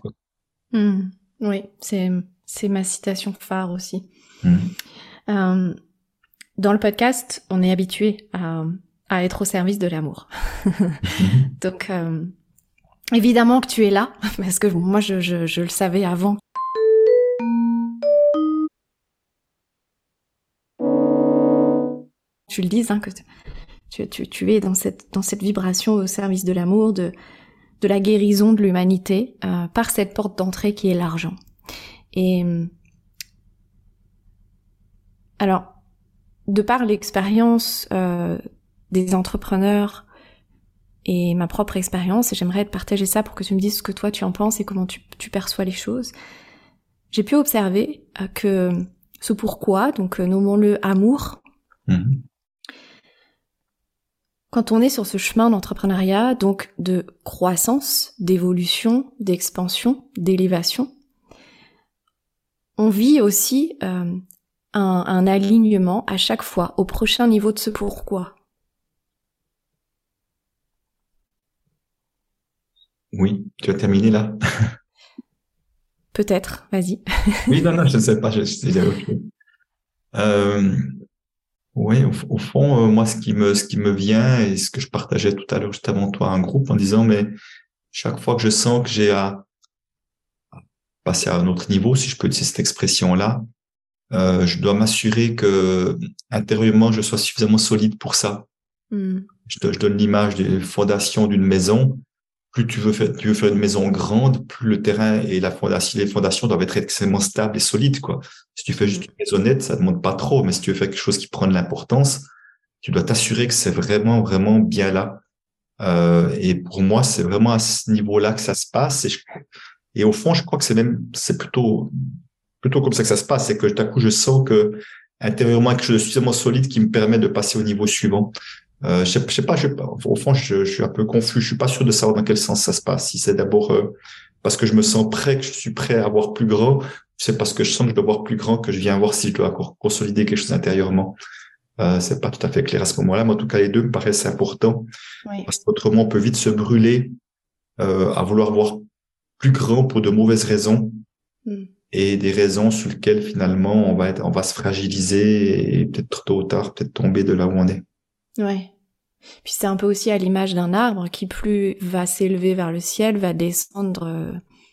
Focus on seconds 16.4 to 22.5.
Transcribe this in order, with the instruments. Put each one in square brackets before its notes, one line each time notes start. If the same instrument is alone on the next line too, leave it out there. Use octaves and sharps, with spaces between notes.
[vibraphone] C6
A4
B4
A#3
D5
D#4
[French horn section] D3 B3 C#4 D#4